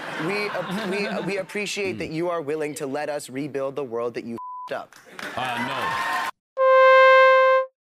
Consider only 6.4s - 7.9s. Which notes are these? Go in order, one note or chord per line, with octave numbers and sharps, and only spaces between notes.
C5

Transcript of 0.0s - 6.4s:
we, we, we appreciate that you are willing to let us rebuild the world that you up. Uh, no.